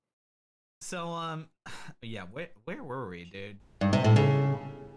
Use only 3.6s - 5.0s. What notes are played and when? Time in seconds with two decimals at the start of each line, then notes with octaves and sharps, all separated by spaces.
3.81 G2
3.93 C3
4.04 A2
4.16 C#3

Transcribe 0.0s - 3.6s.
So um, yeah, where where were we, dude?